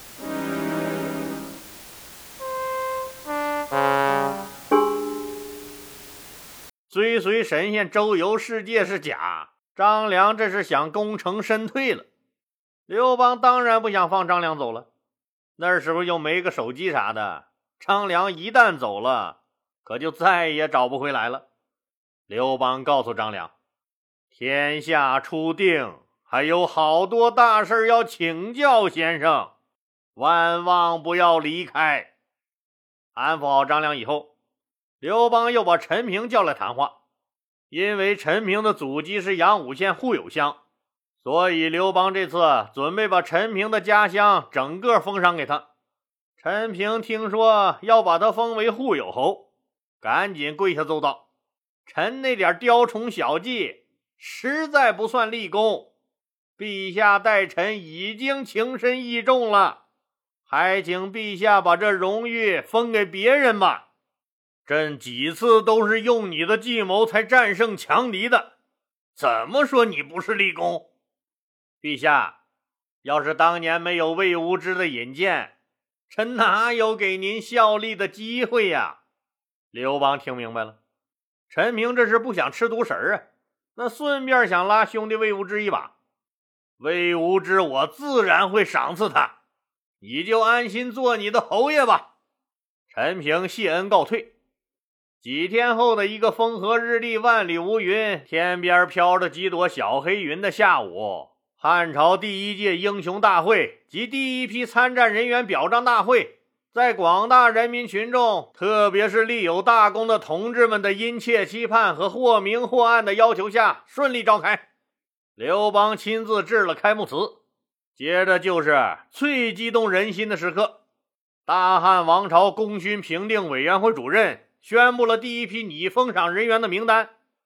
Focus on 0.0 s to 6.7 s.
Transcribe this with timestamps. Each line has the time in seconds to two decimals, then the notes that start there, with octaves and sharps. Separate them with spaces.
0.19 E3 G3 G#3 C#4 D#4
2.41 C5
3.28 D4
3.72 C#3 C5
4.07 G3
4.71 D4 G4 G#4 G#5 C6 E6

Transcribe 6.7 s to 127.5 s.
追随神仙周游世界是假，张良这是想功成身退了。刘邦当然不想放张良走了，那时候又没个手机啥的。张良一旦走了，可就再也找不回来了。刘邦告诉张良：“天下初定，还有好多大事要请教先生，万望不要离开。安抚好张良以后，刘邦又把陈平叫来谈话。因为陈平的祖籍是阳武县户友乡，所以刘邦这次准备把陈平的家乡整个封赏给他。陈平听说要把他封为护友侯，赶紧跪下奏道：“臣那点雕虫小技，实在不算立功。陛下待臣已经情深意重了，还请陛下把这荣誉封给别人吧。”朕几次都是用你的计谋才战胜强敌的，怎么说你不是立功？陛下，要是当年没有魏无知的引荐，臣哪有给您效力的机会呀？刘邦听明白了，陈平这是不想吃独食啊，那顺便想拉兄弟魏无知一把。魏无知，我自然会赏赐他，你就安心做你的侯爷吧。陈平谢恩告退。几天后的一个风和日丽、万里无云、天边飘着几朵小黑云的下午，汉朝第一届英雄大会及第一批参战人员表彰大会，在广大人民群众，特别是立有大功的同志们的殷切期盼和或明或暗的要求下，顺利召开。刘邦亲自致了开幕词，接着就是最激动人心的时刻——大汉王朝功勋评定委员会主任。宣布了第一批拟封赏人员的名单：